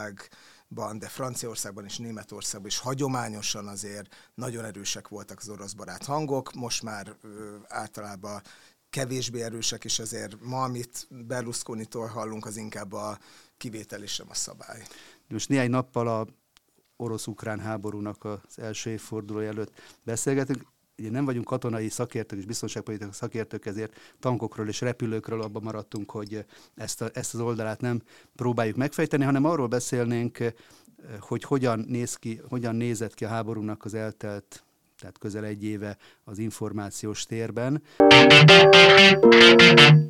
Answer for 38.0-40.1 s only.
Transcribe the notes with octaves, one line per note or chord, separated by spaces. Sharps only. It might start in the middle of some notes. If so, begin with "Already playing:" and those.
Already playing: D4 G4 A#4 D5 G5
C3
D3
F3 G4 D5 G5
F3
G3
A#3 F4 A#4
F3
F3
D3